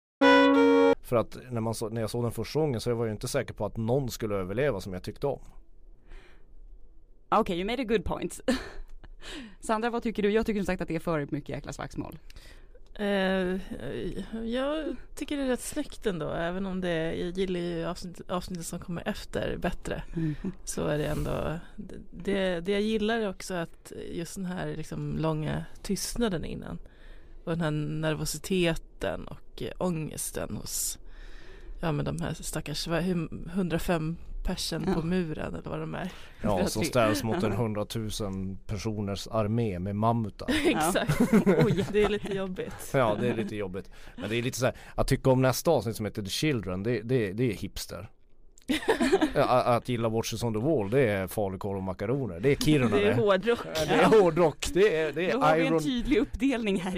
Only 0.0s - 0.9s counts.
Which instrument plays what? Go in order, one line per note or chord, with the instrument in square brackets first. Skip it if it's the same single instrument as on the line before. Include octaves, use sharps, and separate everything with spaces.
[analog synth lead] C#4 [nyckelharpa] B4
[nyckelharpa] A#4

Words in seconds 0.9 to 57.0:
För att när, man så, när jag såg den första gången så var jag ju inte säker på att någon skulle överleva som jag tyckte om. Okej, you made a good point. Sandra, vad tycker du? Jag tycker som sagt att det är för mycket jäkla slagsmål. Eh, jag tycker det är rätt snyggt ändå, även om det, jag gillar ju avsnitt, avsnittet som kommer efter bättre. Så är det ändå, det, det jag gillar är också att just den här liksom långa tystnaden innan. Och den här nervositeten och eh, ångesten hos ja men de här stackars vad- hur- 105 persen Ja. på muren eller vad de är. Ja, som ställs mot en Ja. hundratusen personers armé med mammutar. Exakt, Oj. det är lite jobbigt. Ja, det är lite jobbigt. Men det är lite så här, att tycka om nästa avsnitt som heter The Children, det, det, det är hipster. Att gilla Watchers on the Wall, det är falukorv och makaroner. Det är Kiruna Det är det. hårdrock. Ja, Det är hårdrock, det är, det Då har är vi en tydlig uppdelning här